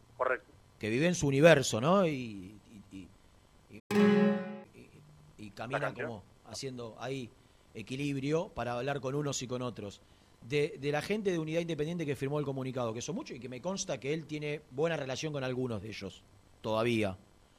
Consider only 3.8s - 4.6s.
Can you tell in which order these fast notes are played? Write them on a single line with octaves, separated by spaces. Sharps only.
G#3 F#3 D3